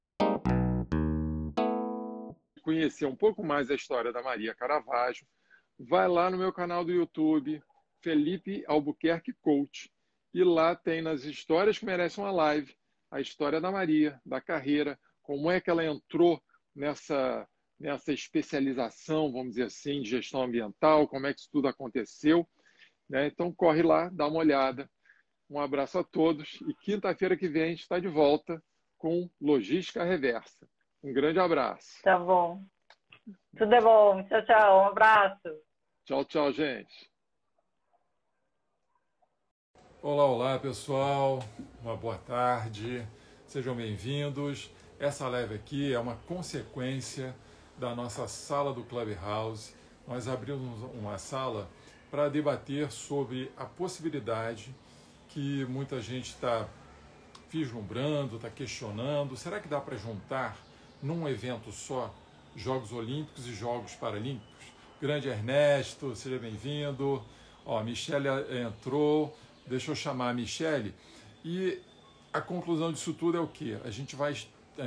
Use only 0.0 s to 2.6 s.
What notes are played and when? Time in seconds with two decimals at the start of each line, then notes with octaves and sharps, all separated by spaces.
0.20 G3 G#3 A#3 C4 D#4
0.45 B1 B2
0.92 D#2
1.57 A3 B3 E4